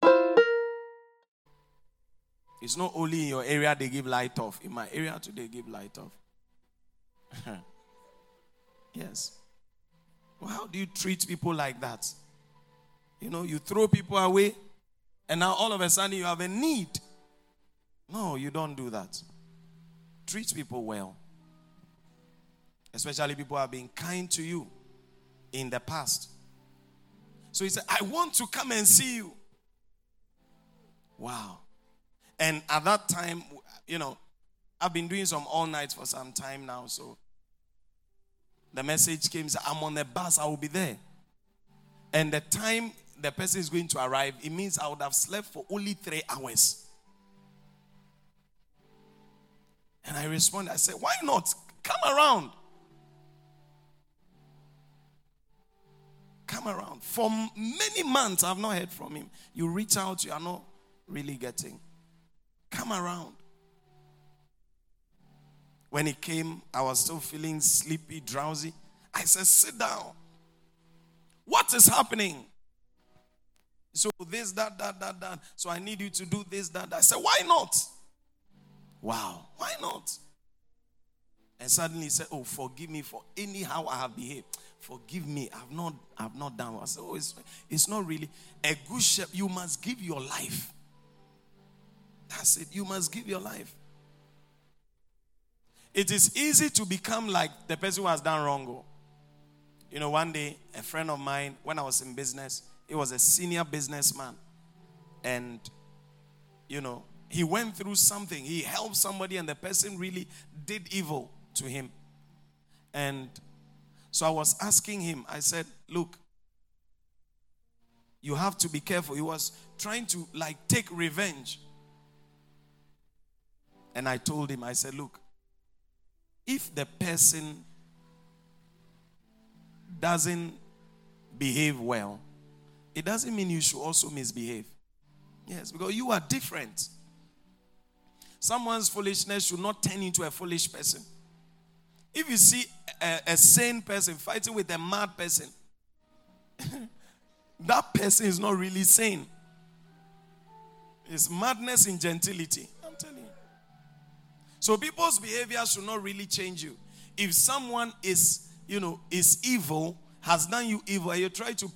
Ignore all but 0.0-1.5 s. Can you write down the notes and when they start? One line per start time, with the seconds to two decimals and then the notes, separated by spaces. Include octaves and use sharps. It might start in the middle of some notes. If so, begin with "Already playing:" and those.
0.03 E4 F4 C5
0.37 A#4